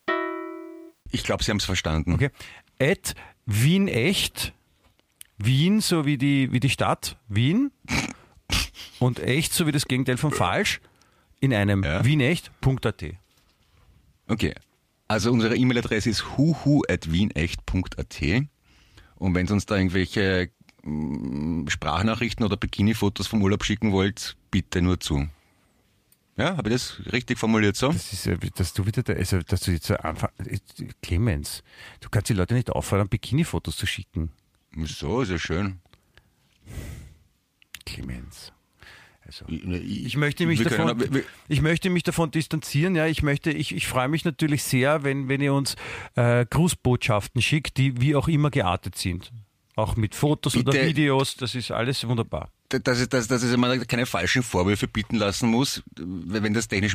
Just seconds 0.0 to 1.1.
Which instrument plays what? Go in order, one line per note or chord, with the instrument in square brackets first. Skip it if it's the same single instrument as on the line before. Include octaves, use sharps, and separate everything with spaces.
[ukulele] E4 F#4 D#5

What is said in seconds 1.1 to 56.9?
ich glaub, Sie haben es verstanden. okay, at Wien echt, Wien so wie die, wie die Stadt, Wien und echt so wie das Gegenteil von falsch in einem Ja. wienecht.at. Okay. Also unsere E-Mail-Adresse ist huhu.wienecht.at und wenn Sie uns da irgendwelche mm, Sprachnachrichten oder Bikini-Fotos vom Urlaub schicken wollt, bitte nur zu. Ja, habe ich das richtig formuliert so? Das ist, dass du wieder, da, also, dass du jetzt einfach, Clemens, du kannst die Leute nicht auffordern, Bikini-Fotos zu schicken. So, ist ja schön. Clemens. Also. Ich, Ich möchte mich davon, können- wir- ich möchte mich davon distanzieren. Ja, ich möchte, ich, ich freue mich natürlich sehr, wenn, wenn ihr uns äh, Grußbotschaften schickt, die wie auch immer geartet sind. Auch mit Fotos oder Bitte. Videos. Das ist alles wunderbar. Dass ich, dass, dass ich immer keine falschen Vorwürfe bieten lassen muss, wenn das technisch